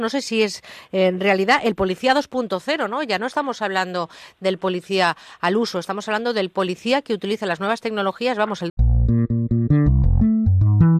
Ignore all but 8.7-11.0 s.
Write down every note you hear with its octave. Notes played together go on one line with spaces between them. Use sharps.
A#1
A#2
A#2
A#2
D3
C2
F1
A3
F#2
G#2
E3